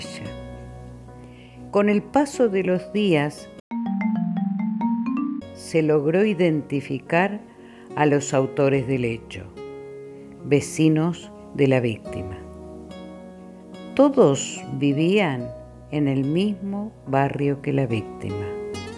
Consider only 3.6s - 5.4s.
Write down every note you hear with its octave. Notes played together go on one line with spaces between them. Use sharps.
A#3
G3
A3
F3
G3
A3
A#3
C4
D4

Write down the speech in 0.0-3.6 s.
ella. Con el paso de los días